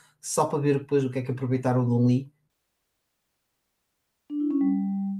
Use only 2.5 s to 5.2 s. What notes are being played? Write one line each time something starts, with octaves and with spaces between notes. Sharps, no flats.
D4
E4
C#4
G3